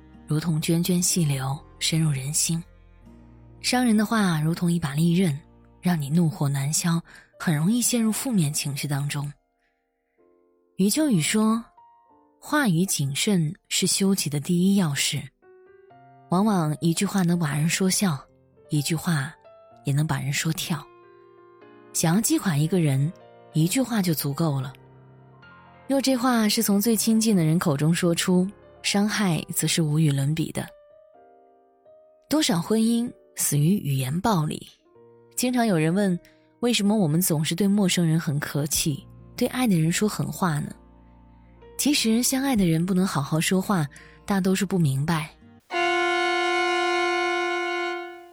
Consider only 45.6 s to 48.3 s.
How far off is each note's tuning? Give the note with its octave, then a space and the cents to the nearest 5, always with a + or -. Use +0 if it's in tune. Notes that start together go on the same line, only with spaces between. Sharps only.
F4 +0 F#5 -20